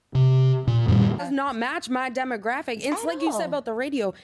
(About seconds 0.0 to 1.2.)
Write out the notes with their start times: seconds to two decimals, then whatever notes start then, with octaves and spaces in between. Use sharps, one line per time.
0.15 C3
0.67 A#2
0.88 F#2 A#2 D#3 G3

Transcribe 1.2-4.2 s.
does not match my demographic. It's like you said about the radio.